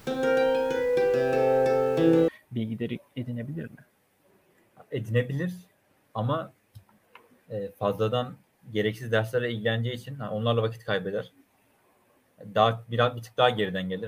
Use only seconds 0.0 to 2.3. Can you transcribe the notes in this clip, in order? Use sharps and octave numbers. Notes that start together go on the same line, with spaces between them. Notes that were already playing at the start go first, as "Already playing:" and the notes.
C4
A#4
G5
G#5
B4
G4
C3
A4
A4
E3
D4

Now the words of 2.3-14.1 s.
bilgileri edinebilir mi? Edinebilir ama e, fazladan gereksiz derslere ilgileneceği için ha, onlarla vakit kaybeder. Daha biraz bir tık daha geriden gelir.